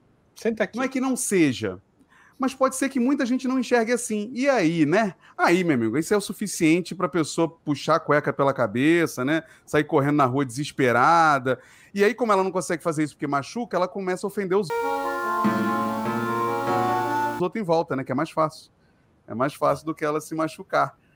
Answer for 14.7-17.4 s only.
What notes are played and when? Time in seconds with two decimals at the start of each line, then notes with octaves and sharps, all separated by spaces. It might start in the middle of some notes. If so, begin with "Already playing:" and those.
Already playing: A#4
14.83 C#4
15.04 F4
15.24 A3
15.44 A2 F4
15.64 C#4
15.85 A3
16.05 A#2 F4
16.26 A#4
16.47 C#4
16.66 A#2 F#4
16.87 D4
17.07 D4